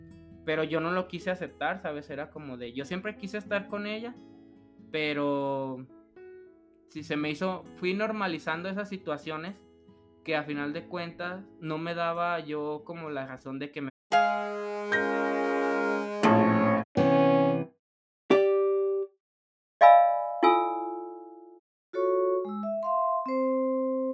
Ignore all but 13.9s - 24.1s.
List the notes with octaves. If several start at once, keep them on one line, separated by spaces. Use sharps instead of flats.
G#3 G#4 F5
C#4 F4 A#4 G6 A#6
A#1 A2 F3 C4 C#4 C#5 A5
C3 E3 B3 C#4
G4 D5
D5 D#5 F5 G#5 B5 E6
E4 F4 A4 G#5 E6
F4 F#4 A4 C#5 C#6
G#3 E6
E5
E5 F5 C6
C4 C5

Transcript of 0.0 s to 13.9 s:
Pero yo no lo quise aceptar, ¿sabes? Era como de, yo siempre quise estar con ella, pero si se me hizo, fui normalizando esas situaciones que a final de cuentas no me daba yo como la razón de que me